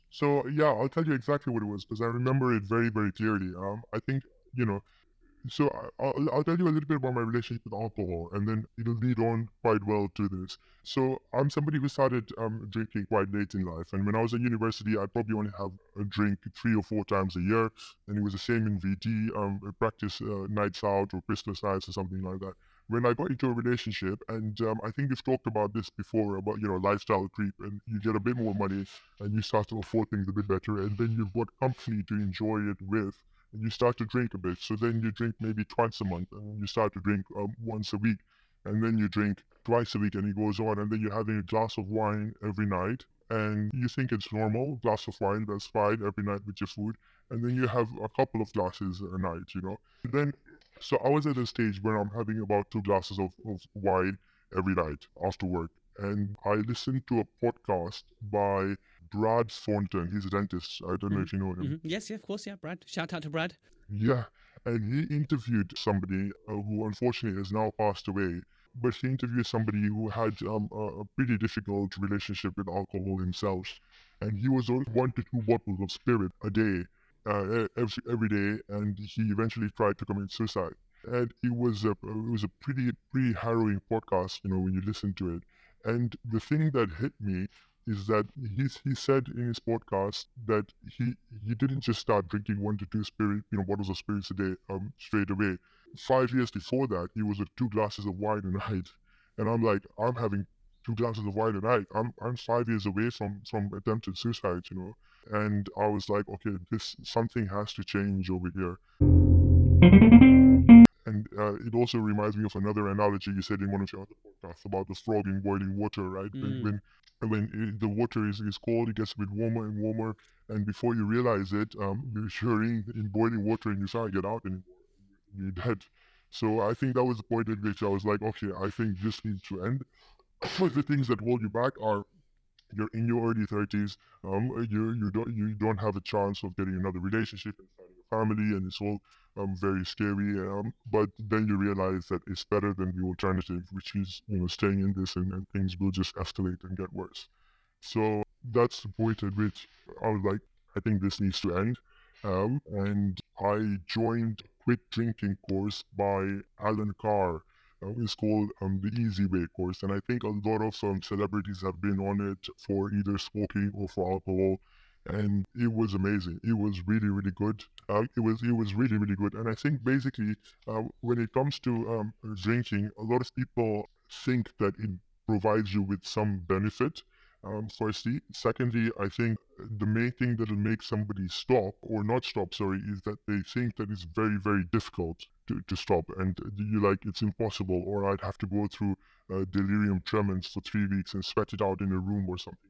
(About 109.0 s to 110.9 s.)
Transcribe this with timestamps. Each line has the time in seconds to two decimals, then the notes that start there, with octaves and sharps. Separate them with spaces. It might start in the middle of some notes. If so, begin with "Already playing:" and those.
Already playing: F1 E2 C3 D4
109.82 F3
109.92 G3
110.01 A3
110.12 A#3
110.21 C4
110.69 A#3